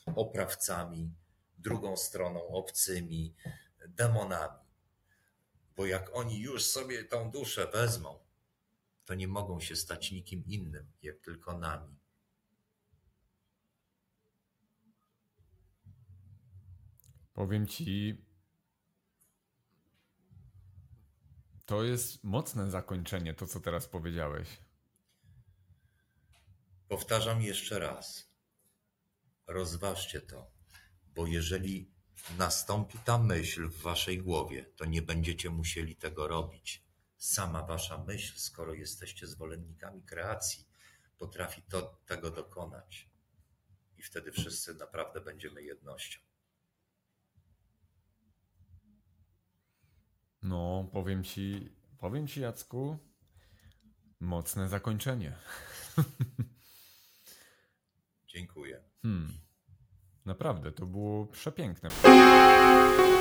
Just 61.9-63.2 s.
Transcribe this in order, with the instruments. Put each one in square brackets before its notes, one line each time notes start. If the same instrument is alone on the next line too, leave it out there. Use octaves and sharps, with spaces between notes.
[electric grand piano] C4 F#4 G#4 C5
F#4